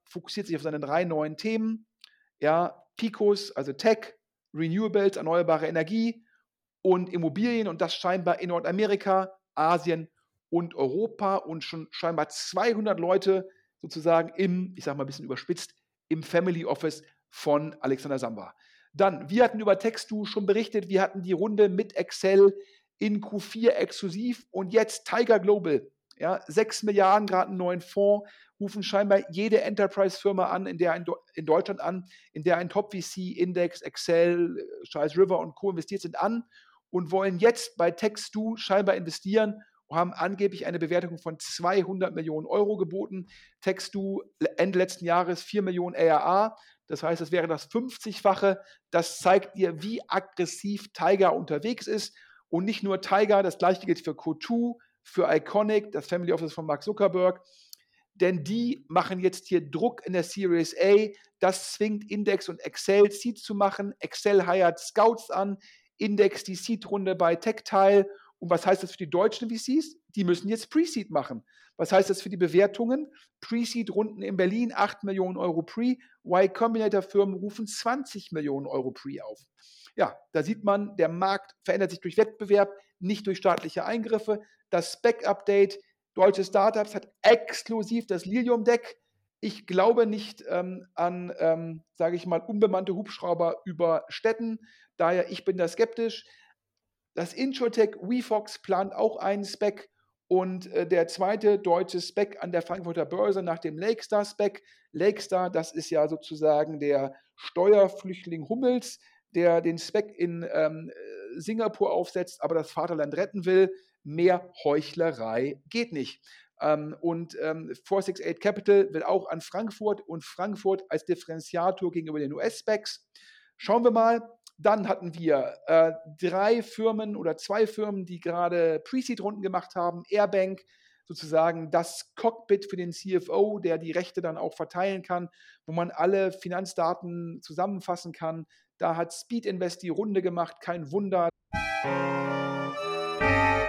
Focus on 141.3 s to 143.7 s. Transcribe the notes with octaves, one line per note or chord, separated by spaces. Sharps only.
D#4 E5 G5 G#5
C#3 F3 A#4 C5
D5
E2 E6
G1 C4 C#4 G4 A4 D#5